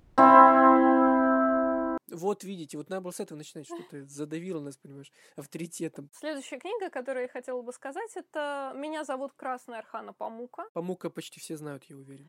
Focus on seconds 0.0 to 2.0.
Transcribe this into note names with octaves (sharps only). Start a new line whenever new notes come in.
C4 E4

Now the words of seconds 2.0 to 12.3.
Вот видите, вот надо было с этого начинать, что ты задавила нас, понимаешь, авторитетом. Следующая книга, которую я хотела бы сказать, это «Меня зовут Красная Архана Памука». Памука почти все знают, я уверен.